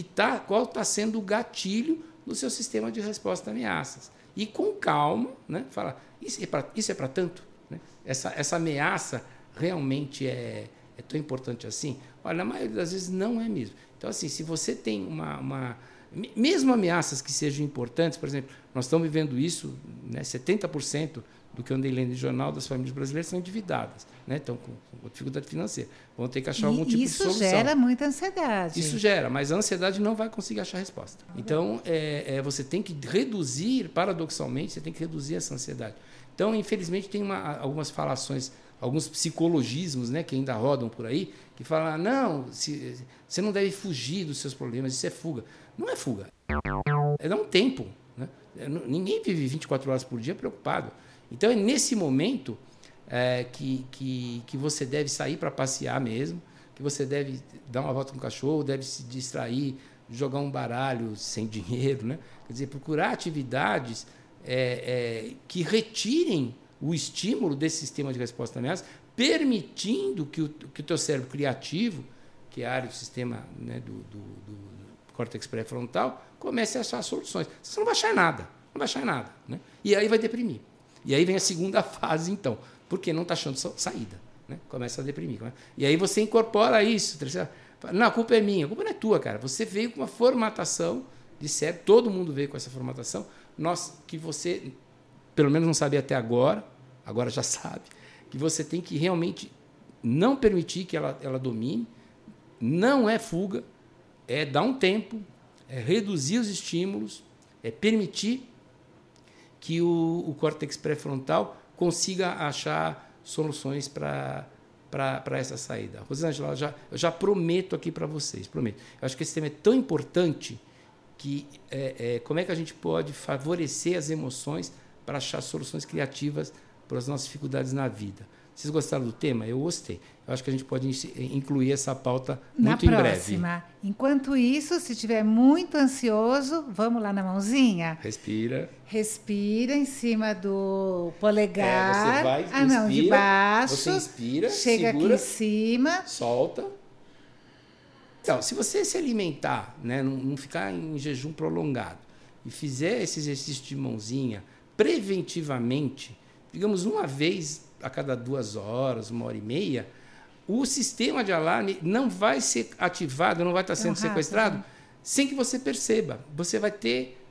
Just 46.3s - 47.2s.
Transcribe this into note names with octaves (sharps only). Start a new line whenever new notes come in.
D2
G1
D3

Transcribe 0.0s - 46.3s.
tá, qual está sendo o gatilho do seu sistema de resposta a ameaças. E com calma, né, falar, isso é para é tanto? Né? Essa, essa ameaça realmente é, é tão importante assim? Olha, na maioria das vezes não é mesmo. Então, assim, se você tem uma, uma mesmo ameaças que sejam importantes, por exemplo, nós estamos vivendo isso, né, 70% do que eu andei lendo em jornal das famílias brasileiras são endividadas, né, estão com, com dificuldade financeira. Vão ter que achar algum tipo de solução. Isso gera muita ansiedade. Isso gera, mas a ansiedade não vai conseguir achar resposta. Então, é, é, você tem que reduzir, paradoxalmente, você tem que reduzir essa ansiedade. Então, infelizmente, tem uma, algumas falações alguns psicologismos né, que ainda rodam por aí, que falam, ah, não, se, você não deve fugir dos seus problemas, isso é fuga. Não é fuga,